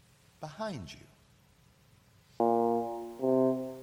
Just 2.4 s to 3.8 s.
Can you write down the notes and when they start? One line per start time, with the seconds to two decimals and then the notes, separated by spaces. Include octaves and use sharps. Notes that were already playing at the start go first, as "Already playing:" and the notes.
Already playing: A#2
3.21 C3